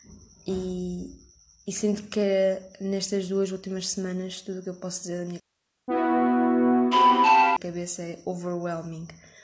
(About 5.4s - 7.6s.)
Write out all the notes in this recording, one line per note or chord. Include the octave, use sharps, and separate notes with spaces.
B3 E4 F#4
C4 F#4 G4 B5
F5 G5 A5 B5